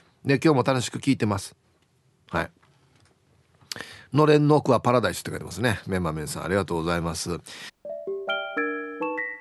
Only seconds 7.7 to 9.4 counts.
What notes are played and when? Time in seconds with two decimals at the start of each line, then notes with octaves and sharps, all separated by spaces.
7.85 D5 E5
8.07 G4
8.27 D5 E5 G5 F6 D7 G7
8.56 D4 A#4 E6 G#6 A6 D7
9.00 D#4 B4 A5 C#6 E7
9.18 A#6 B6